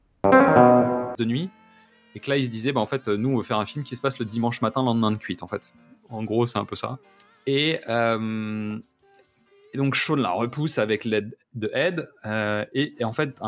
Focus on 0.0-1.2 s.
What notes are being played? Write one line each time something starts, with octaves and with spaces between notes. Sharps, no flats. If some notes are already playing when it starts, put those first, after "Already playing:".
G2
C4
C#4
D#3
B2